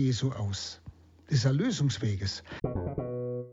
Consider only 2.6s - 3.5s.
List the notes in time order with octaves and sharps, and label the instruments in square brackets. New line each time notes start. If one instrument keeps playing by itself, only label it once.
[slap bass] B2
F2
C#3
B2